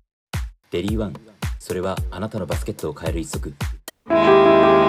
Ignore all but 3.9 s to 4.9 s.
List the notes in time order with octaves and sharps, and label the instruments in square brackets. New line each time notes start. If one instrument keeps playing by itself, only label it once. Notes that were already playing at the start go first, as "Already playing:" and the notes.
[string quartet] D#2 C#3 G#3 [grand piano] E4
[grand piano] E4
G4
E4
G4